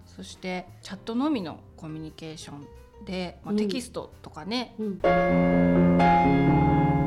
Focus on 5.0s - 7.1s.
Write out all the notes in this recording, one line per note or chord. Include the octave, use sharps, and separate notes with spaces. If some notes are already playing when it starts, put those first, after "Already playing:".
F3 C#5 F5
F2
F2
F3
F3 F5 G#5
C#3
D#2
D#2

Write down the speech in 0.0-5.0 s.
そしてチャットのみのコミュニケーションで、まあ、うん。テキストとかね、うんうん。